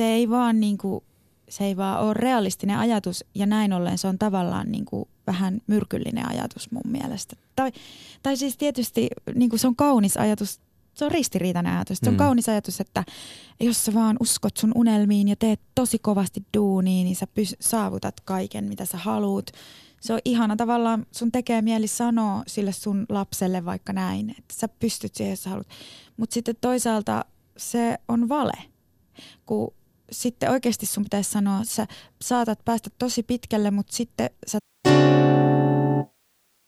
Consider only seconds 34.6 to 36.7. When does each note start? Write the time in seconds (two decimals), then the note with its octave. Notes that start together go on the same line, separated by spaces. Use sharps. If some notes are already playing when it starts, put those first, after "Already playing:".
34.85 C#3 A3 C4 D4 F#4 F#5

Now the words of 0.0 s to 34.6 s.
ei vaan niin kuin, se ei vaan ole realistinen ajatus ja näin ollen se on tavallaan niin kuin vähän myrkyllinen ajatus mun mielestä. Tai, tai siis tietysti niin kuin se on kaunis ajatus se on ristiriitainen ajatus. Se on mm. kaunis ajatus, että jos sä vaan uskot sun unelmiin ja teet tosi kovasti duunia, niin sä pys- saavutat kaiken, mitä sä haluut. Se on ihana tavallaan, sun tekee mieli sanoa sille sun lapselle vaikka näin, että sä pystyt siihen, jos sä haluat. Mutta sitten toisaalta se on vale, kun sitten oikeasti sun pitäisi sanoa, että sä saatat päästä tosi pitkälle, mutta sitten sä